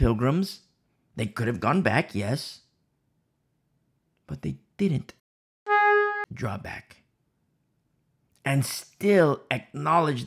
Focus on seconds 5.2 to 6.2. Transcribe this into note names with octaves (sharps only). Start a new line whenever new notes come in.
G#4